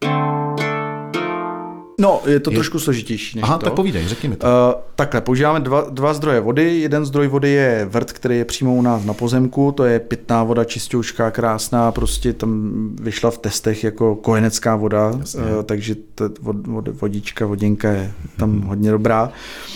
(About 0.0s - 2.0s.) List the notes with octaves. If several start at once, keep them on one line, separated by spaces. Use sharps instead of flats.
D3 A3 C4
A3 D4 A4
F3 A3 D#4 A#4